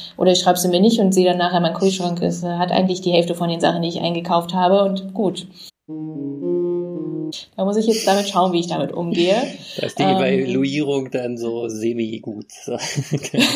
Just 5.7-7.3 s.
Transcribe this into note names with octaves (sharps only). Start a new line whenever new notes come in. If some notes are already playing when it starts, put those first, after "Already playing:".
D#3
C#3
F3
D#3